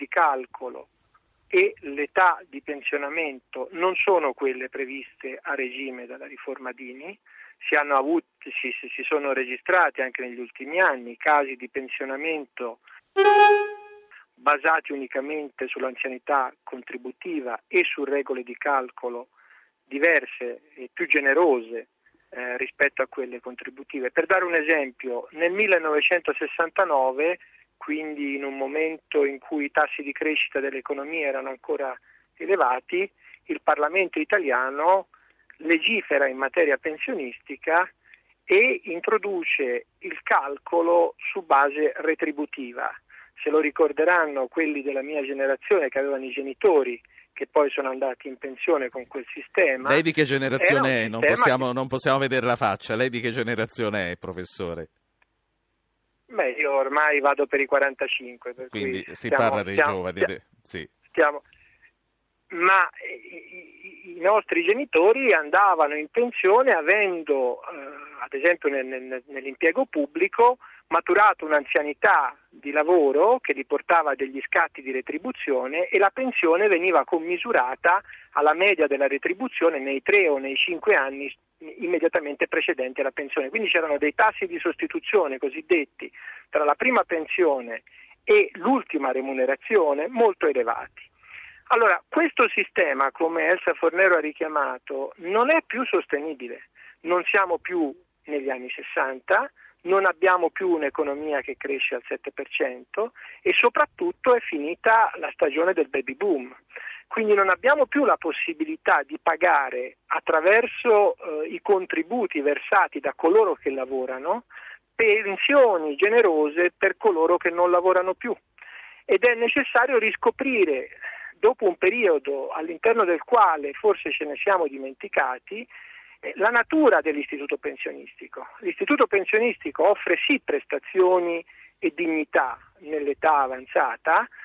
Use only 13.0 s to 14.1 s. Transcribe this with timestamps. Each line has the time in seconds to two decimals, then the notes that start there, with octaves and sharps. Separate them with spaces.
13.17 G4
13.24 G#4
13.38 G#4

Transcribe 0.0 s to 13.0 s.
di calcolo e l'età di pensionamento non sono quelle previste a regime dalla riforma Dini, si, si, si- si sono registrati anche negli ultimi anni casi di pensionamento